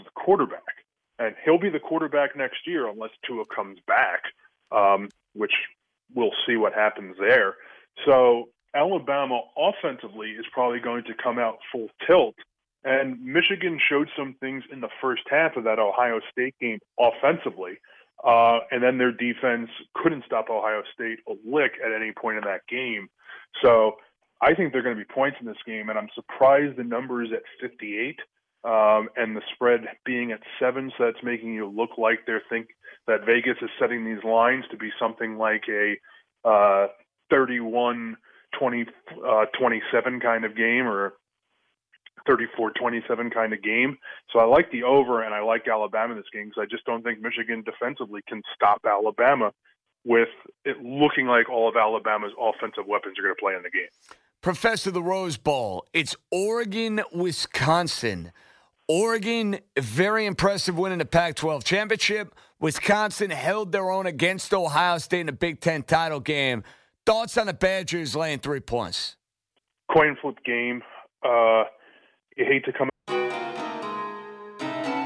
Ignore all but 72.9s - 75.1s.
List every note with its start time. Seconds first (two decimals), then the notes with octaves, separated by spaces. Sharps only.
73.08 G#3 F#4 B4 G5
73.30 A#3 F4
73.55 A3 A#3 D#4
73.82 G#3
74.59 A2 C3 A3 D#4
74.84 B3 C#4 A5